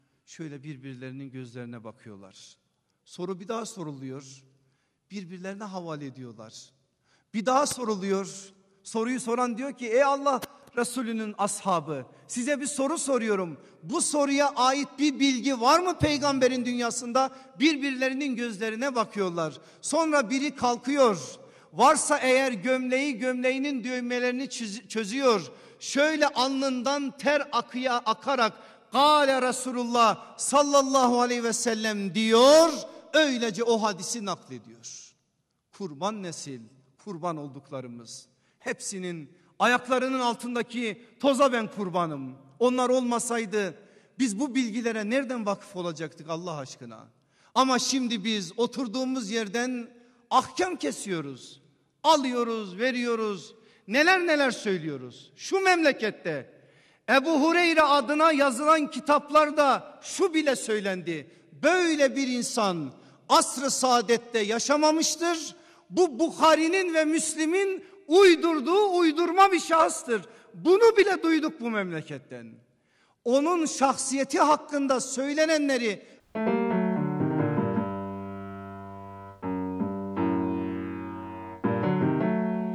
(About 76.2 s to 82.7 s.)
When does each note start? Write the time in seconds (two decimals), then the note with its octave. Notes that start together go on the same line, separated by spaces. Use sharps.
76.35 A3
76.46 G3 A#3
76.70 F#3 A3
76.96 D3 F#3
77.20 C3 D#3
77.30 D#3
77.38 A#2 D3
77.57 G2 A#2
77.76 G2
79.43 F#2
79.80 G2
80.16 F#2 A2
81.64 G2 A#2
81.83 D3 F#3
82.01 C3 D#3
82.20 F#3 A3